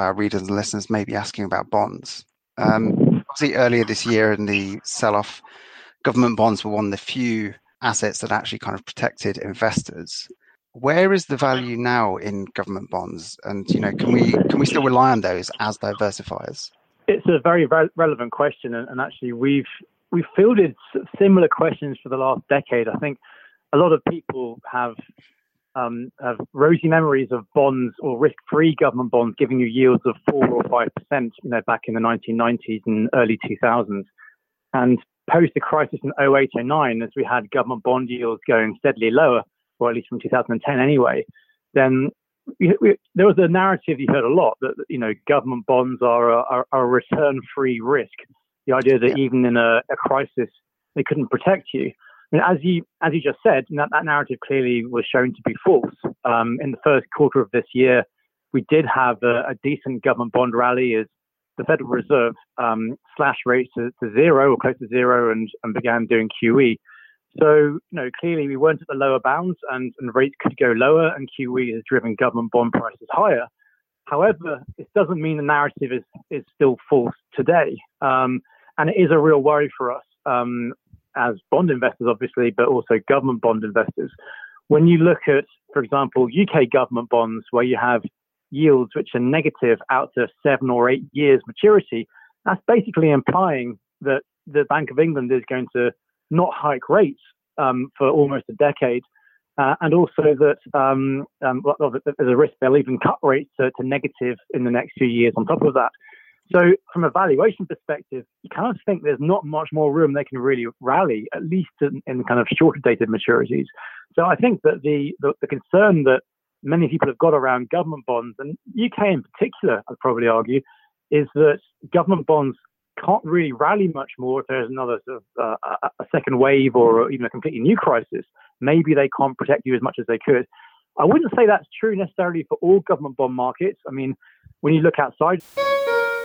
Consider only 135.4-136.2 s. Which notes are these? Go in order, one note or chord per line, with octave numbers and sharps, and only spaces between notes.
C#5
A#4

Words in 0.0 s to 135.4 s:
our readers and listeners may be asking about bonds. Um, obviously, earlier this year in the sell off, government bonds were one of the few assets that actually kind of protected investors. Where is the value now in government bonds, and you know, can we can we still rely on those as diversifiers? It's a very re- relevant question, and, and actually, we've we've fielded similar questions for the last decade. I think a lot of people have um, have rosy memories of bonds or risk-free government bonds giving you yields of four or five percent, you know, back in the 1990s and early 2000s. And post the crisis in 08, 09, as we had government bond yields going steadily lower, or at least from 2010 anyway, then we, we, there was a narrative you heard a lot that you know government bonds are a, are, are a return-free risk. The idea that even in a, a crisis they couldn't protect you. I mean, as you as you just said, that, that narrative clearly was shown to be false. Um, in the first quarter of this year, we did have a, a decent government bond rally as the Federal Reserve um, slashed rates to, to, zero or close to zero and, and began doing QE. So, you know, clearly we weren't at the lower bounds and, and rates could go lower and QE has driven government bond prices higher. However, it doesn't mean the narrative is, is still false today. Um, and it is a real worry for us. Um, as bond investors, obviously, but also government bond investors. When you look at, for example, UK government bonds, where you have yields which are negative out to seven or eight years maturity, that's basically implying that the Bank of England is going to not hike rates um, for almost a decade. Uh, and also that um, um, there's a risk they'll even cut rates to, to negative in the next few years on top of that. So, from a valuation perspective, you kind of think there's not much more room they can really rally, at least in, in kind of shorter dated maturities. So, I think that the, the, the concern that many people have got around government bonds, and UK in particular, I'd probably argue, is that government bonds can't really rally much more if there's another sort of uh, a second wave or even a completely new crisis. Maybe they can't protect you as much as they could. I wouldn't say that's true necessarily for all government bond markets. I mean, when you look outside